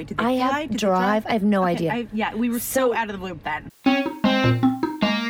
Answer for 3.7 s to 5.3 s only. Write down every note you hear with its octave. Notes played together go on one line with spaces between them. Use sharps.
C4 C#4
D#4
G#3 C4
A#2
C4
D#4
G#3 A#3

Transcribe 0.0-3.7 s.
Did they I fly? have Did they drive. I have no Okay, idea. I- yeah, we were so, So- out of the loop then.